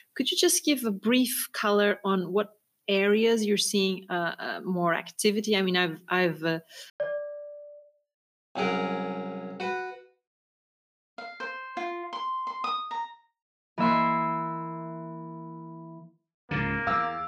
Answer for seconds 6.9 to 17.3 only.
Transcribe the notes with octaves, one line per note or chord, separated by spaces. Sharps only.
D5
C2 F#3 C#4 G#4 A#4
F#4 B4
F5
C5
F4
C6
C6
D#6
A#5
E3 A#3 E5 C6
C#2 G#2 C#3 A#3 A6
E2 F5 D6 E6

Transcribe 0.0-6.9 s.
Could you just give a brief color on what areas you're seeing uh, uh, more activity? I mean, I've, I've, uh,